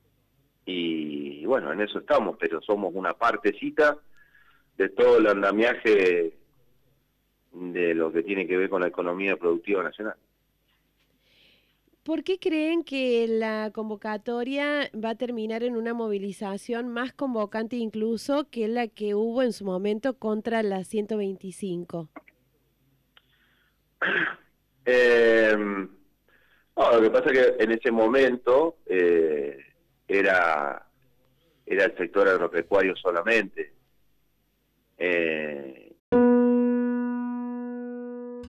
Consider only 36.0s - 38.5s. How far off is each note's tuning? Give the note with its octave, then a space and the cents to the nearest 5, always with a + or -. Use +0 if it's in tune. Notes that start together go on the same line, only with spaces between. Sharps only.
B3 -25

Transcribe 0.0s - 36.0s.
y, bueno, en eso estamos, pero somos una partecita de todo el andamiaje de lo que tiene que ver con la economía productiva nacional. ¿Por qué creen que la convocatoria va a terminar en una movilización más convocante incluso que la que hubo en su momento contra la 125? Eh, lo que pasa es que en ese momento eh, era, era el sector agropecuario solamente. Eh,